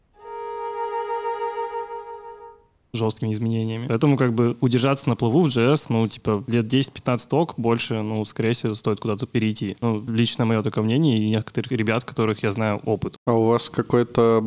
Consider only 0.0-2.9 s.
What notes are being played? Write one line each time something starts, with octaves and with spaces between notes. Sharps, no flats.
G#4 A#4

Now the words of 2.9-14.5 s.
жесткими изменениями. Поэтому, как бы, удержаться на плаву в JS, ну, типа, лет 10-15 ток, больше, ну, скорее всего, стоит куда-то перейти. Ну, лично мое такое мнение, и некоторых ребят, которых я знаю опыт. А у вас какой-то